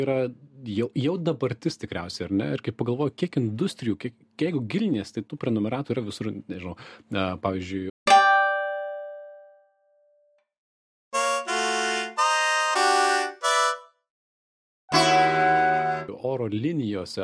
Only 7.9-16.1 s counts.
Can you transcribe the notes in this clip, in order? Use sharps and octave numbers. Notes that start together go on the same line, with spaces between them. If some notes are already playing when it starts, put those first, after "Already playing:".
D5 G5
A#3 C#5
A3 F4 F#4
C5 D#5 A#5
D4 F#4 G4
B4 D5 E5
D#2 E4 F#4 F#5